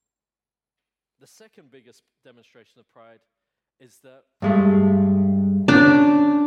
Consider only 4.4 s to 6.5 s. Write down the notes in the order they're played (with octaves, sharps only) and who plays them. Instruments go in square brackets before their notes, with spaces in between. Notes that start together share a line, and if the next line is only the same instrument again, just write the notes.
[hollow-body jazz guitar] G2 G#3 A3
[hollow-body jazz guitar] C#4 [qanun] D4